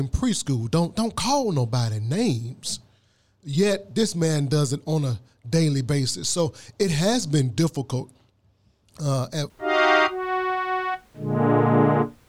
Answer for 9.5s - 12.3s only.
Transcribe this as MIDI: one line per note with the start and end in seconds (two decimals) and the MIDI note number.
9.61 10.06 63
9.61 10.06 66
9.61 10.06 67
9.61 10.06 75
9.61 10.06 77
10.08 10.94 66
11.17 12.02 46
11.17 12.02 50
11.17 12.02 56